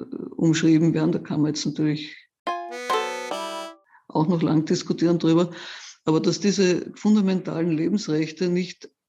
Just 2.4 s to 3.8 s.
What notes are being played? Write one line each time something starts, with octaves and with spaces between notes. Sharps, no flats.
F4 G#5
B3
F#3 A4 C5
G3 E4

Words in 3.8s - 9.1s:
auch noch lang diskutieren drüber, aber dass diese fundamentalen Lebensrechte nicht